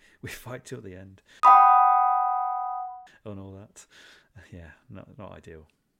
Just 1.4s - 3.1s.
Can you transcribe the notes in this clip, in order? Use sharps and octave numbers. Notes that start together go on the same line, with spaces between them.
F#5 G5 B5 D#6